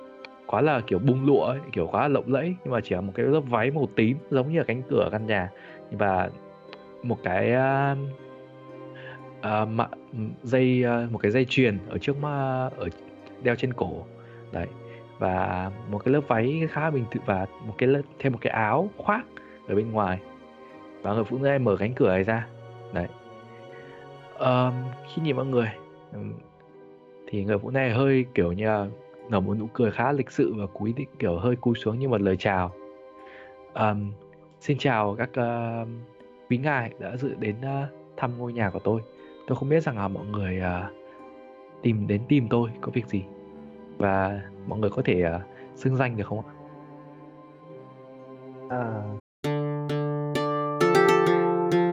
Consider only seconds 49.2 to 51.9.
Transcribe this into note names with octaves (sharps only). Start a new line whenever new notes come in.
D3
D3
D3 D5
F3 A4
G4
A4
F3
F3